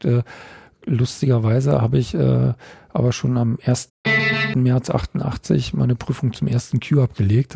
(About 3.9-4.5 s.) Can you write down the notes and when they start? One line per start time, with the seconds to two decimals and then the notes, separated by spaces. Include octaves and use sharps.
4.06 C#3 A3
4.19 A3
4.33 A3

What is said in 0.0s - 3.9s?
Äh, lustigerweise habe ich äh, aber schon am 1.